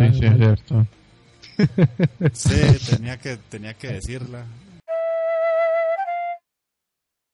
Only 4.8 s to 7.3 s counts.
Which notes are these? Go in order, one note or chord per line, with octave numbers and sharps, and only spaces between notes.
E5
G5
F5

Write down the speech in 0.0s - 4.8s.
Ah, sí, sí, es cierto. Sí, tenía que, tenía que decirla.